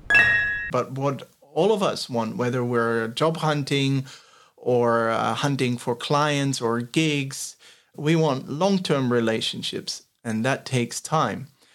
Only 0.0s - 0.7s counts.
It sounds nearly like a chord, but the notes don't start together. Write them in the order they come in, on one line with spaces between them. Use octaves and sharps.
G#6 E7 A#6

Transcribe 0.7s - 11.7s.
But what all of us want, whether we're job hunting or uh, hunting for clients or gigs, we want long term relationships, and that takes time.